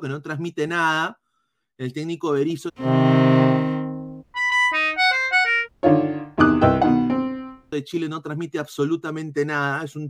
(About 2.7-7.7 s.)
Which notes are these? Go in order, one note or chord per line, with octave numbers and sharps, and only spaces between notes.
C3 D#3 C4
B5
B5
D#4
F#5
C5
F#5
A#4
D3 D#3 F4 C#5
E2 C3 D#3 D6 D#6 F#6
C2 B4 D#5 G5 E6
B2 D#3 F#5
C4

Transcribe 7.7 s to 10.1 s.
de Chile no transmite absolutamente nada, es un